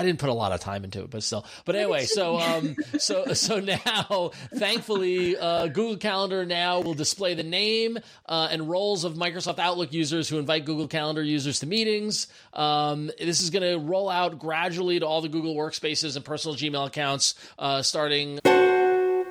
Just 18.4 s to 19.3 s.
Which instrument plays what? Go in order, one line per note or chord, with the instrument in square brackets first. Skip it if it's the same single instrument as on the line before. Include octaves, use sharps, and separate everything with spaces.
[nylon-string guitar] F#4 C5 F#5 A5